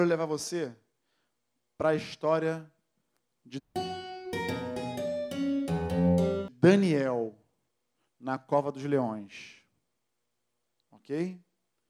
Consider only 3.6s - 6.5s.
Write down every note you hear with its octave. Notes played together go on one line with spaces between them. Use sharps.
F#4
A#4
B2
G#4
D5
C#4
E2
F2
G3